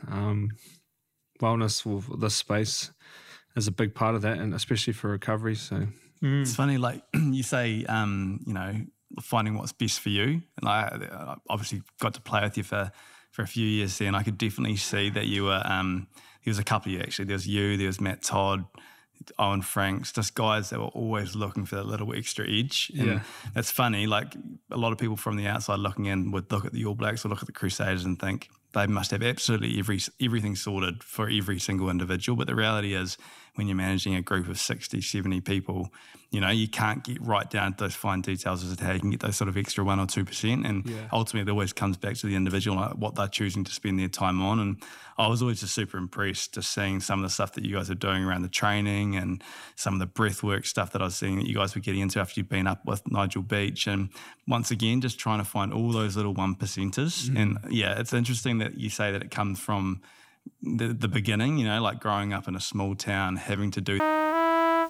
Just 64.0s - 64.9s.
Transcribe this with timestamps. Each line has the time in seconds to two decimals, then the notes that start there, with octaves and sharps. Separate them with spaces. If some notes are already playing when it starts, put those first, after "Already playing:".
Already playing: D#4
64.32 E4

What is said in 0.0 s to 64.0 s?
Um, wellness for this space is a big part of that, and especially for recovery. So mm. it's funny, like you say, um, you know, finding what's best for you. And I obviously got to play with you for for a few years there, and I could definitely see that you were. Um, there was a couple of you actually. There was you. There was Matt Todd. Owen Franks, just guys that were always looking for that little extra edge. And yeah. that's funny. Like a lot of people from the outside looking in would look at the All Blacks or look at the Crusaders and think, they must have absolutely every everything sorted for every single individual. But the reality is, when you're managing a group of 60, 70 people, you know, you can't get right down to those fine details as to how you can get those sort of extra one or 2%. And yeah. ultimately, it always comes back to the individual, like what they're choosing to spend their time on. And I was always just super impressed just seeing some of the stuff that you guys are doing around the training and some of the breath work stuff that I was seeing that you guys were getting into after you've been up with Nigel Beach. And once again, just trying to find all those little one percenters. Mm. And yeah, it's interesting that you say that it comes from the, the beginning, you know, like growing up in a small town, having to do